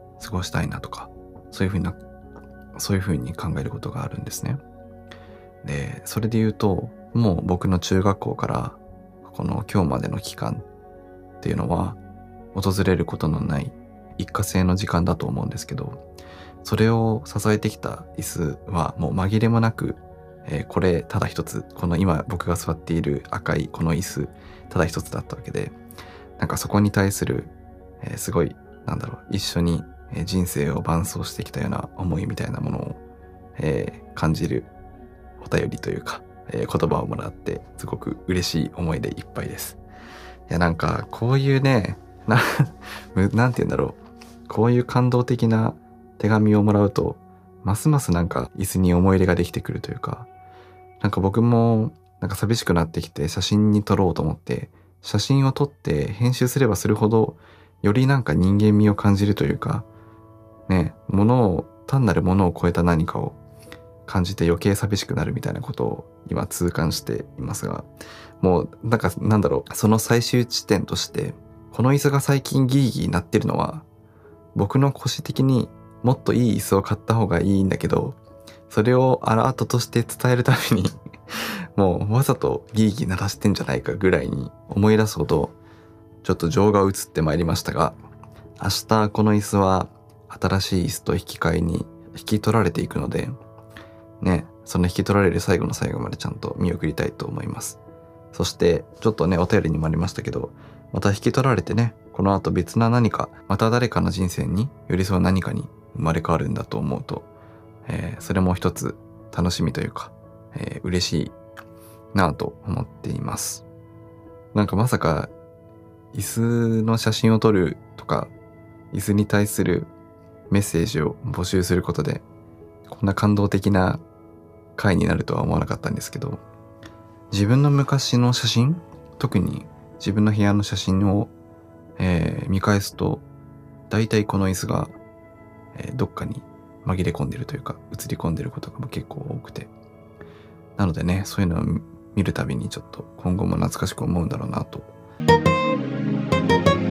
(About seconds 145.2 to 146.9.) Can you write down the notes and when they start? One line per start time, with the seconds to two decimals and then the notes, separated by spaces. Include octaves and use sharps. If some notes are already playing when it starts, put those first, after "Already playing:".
Already playing: D#3 A#3 D#4
145.28 A#4
145.46 C5
145.63 C3 D#3 G#3 C#4
146.32 G#2 F3 G#3 C4 F4 C5
146.49 A#4
146.66 C#5